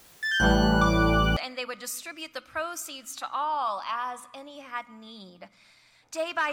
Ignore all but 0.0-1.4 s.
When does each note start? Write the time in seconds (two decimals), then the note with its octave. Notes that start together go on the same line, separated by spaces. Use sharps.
0.23 A6
0.31 G6
0.40 A1 A2 E3 G3 F#6
0.81 D6